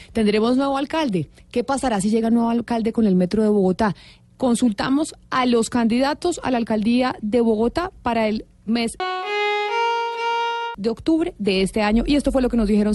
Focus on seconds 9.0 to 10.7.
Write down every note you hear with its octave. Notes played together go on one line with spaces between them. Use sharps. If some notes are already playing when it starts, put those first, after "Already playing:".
Already playing: F#4
G#4
A#4
A#4